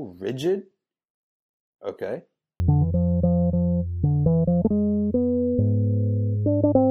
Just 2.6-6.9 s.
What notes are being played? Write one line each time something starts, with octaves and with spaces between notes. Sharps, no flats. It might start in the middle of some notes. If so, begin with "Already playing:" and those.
Already playing: F2
D3
E3
F3
F3
F3
D3
E3
F3
A3
G#3
B3
G#2
D4
D4
C4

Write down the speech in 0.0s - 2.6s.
rigid, okay,